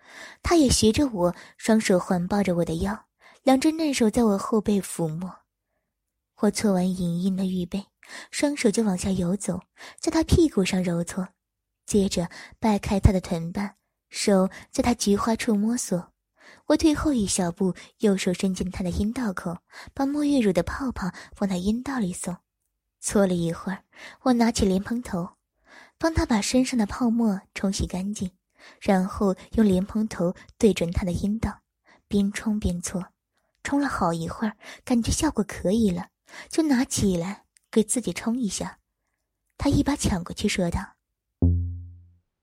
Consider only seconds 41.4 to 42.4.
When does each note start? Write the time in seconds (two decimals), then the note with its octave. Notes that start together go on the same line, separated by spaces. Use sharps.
41.42 F2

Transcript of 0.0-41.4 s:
他也学着我，双手环抱着我的腰，两只嫩手在我后背抚摸。我搓完莹莹的玉背，双手就往下游走，在他屁股上揉搓，接着掰开他的臀瓣，手在他菊花处摸索。我退后一小步，右手伸进他的阴道口，把沐浴乳的泡泡往他阴道里送。搓了一会儿，我拿起莲蓬头，帮他把身上的泡沫冲洗干净，然后用莲蓬头对准他的阴道，边冲边搓。冲了好一会儿，感觉效果可以了，就拿起来给自己冲一下。他一把抢过去，说道